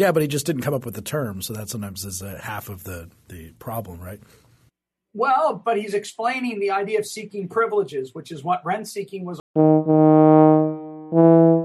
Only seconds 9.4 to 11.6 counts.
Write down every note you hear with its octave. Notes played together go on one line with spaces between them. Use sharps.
D#3
D#3
E3